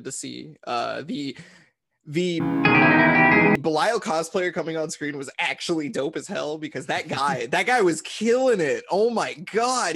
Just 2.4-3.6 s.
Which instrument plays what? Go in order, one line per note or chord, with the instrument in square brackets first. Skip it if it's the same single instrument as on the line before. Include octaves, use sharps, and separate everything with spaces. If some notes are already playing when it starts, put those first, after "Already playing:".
Already playing: [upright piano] C#2 C#3 E3
[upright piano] E1 E2 D#3 [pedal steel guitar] G#4
[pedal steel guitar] G4
E4
D#4
E4
G4
[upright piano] E3 G#3 D#4 [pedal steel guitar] G#4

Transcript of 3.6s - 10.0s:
Belial cosplayer coming on screen was actually dope as hell because that guy, that guy was killing it. Oh my god,